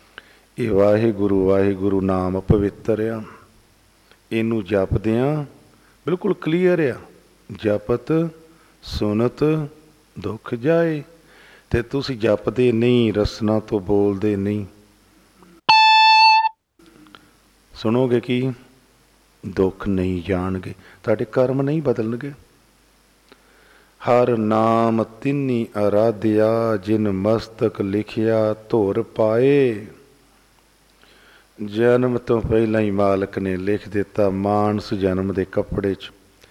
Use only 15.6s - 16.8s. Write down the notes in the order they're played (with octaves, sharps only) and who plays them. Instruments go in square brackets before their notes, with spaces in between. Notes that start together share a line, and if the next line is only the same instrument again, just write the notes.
[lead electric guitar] A5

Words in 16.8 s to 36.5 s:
ਸੁਣੋਗੇ ਕੀ? ਦੁੱਖ ਨਹੀਂ ਜਾਣਗੇ। ਤੁਹਾਡੇ ਕਰਮ ਨਹੀਂ ਬਦਲਣਗੇ। ਹਰ ਨਾਮ ਤਿੰਨੀ ਅਰਾਧਿਆ, ਜਿਨ ਮਸਤਕ ਲਿਖਿਆ ਧੁਰ ਪਾਏ। ਜਨਮ ਤੋਂ ਪਹਿਲਾਂ ਹੀ ਮਾਲਕ ਨੇ ਲਿਖ ਦਿੱਤਾ ਮਾਨਸ ਜਨਮ ਦੇ ਕੱਪੜੇ 'ਚ।